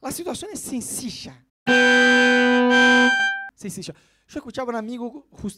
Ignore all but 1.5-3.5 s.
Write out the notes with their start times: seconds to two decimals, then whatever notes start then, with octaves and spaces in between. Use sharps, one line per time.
1.68 B3 G5
2.71 G5